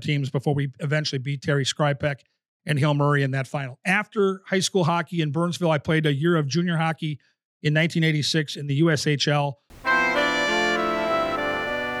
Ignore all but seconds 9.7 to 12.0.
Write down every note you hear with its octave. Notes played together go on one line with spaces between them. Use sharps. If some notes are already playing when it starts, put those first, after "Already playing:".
F3 B3 C4 E4 C5
D4 D5
F3 A3 D4 F4
E4 E5
G2 D3 A3 C4 F4
D4 D5
B2 B3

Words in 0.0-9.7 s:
teams before we eventually beat Terry Skrypek and Hill Murray in that final. After high school hockey in Burnsville, I played a year of junior hockey in 1986 in the USHL